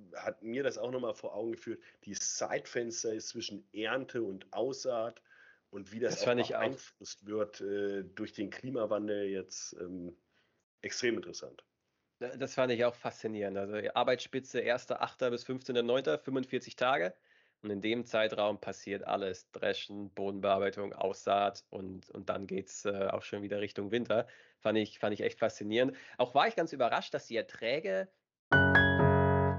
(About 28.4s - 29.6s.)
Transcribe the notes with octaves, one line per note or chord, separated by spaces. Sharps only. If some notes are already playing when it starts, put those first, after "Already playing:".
F#2 C#3 F#6
G#6
F#2 C#3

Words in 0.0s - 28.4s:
hat mir das auch nochmal vor Augen geführt, die Zeitfenster ist zwischen Ernte und Aussaat und wie das, das auch beeinflusst wird äh, durch den Klimawandel jetzt ähm, extrem interessant. Das fand ich auch faszinierend. Also Arbeitsspitze 1.8. bis 15.9., 45 Tage. Und in dem Zeitraum passiert alles. Dreschen, Bodenbearbeitung, Aussaat und, und dann geht es äh, auch schon wieder Richtung Winter. Fand ich, fand ich echt faszinierend. Auch war ich ganz überrascht, dass die Erträge